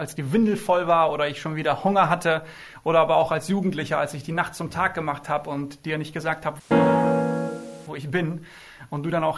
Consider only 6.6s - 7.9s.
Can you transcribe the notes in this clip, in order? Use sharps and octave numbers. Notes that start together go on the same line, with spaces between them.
E3 A#3 C#4